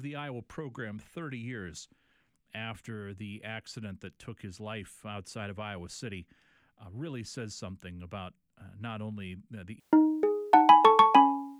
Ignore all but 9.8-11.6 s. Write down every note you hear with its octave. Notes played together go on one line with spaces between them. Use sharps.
D#4
G#4
D#4 F#5 A5
G#5 B5
A4 A5 C#6
A5 C#6
C#4 G#5 B5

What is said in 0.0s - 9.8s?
the Iowa program 30 years after the accident that took his life outside of Iowa City uh, really says something about uh, not only the